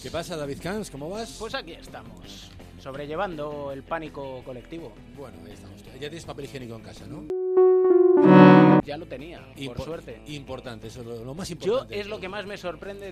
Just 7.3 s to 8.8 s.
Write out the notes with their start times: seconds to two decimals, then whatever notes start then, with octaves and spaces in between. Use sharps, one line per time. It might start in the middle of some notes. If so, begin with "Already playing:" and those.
Already playing: F#4
7.57 F#4
7.84 F#4
7.90 F4
8.17 D4
8.24 D3 F#3 B3 D#4
8.40 D4
8.57 D#4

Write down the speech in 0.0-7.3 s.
¿Qué pasa, David Camps? ¿Cómo vas? Pues aquí estamos, sobrellevando el pánico colectivo. Bueno, ahí estamos. Ya tienes papel higiénico en casa, ¿no?